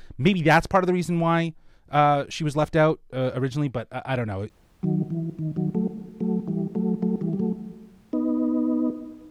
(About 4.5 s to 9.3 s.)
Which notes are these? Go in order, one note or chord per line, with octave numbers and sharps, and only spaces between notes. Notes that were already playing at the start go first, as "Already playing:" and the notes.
D#3 F#3
E3
D#3
D#3 F#3
F#3 A3
F#3 A3
E3 G3
F#3 A3
F#3 A3
E3 G3
G3
F#3 A3
B3 D#4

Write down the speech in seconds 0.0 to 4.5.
Maybe that's part of the reason why uh, she was left out uh, originally, but I, I don't know.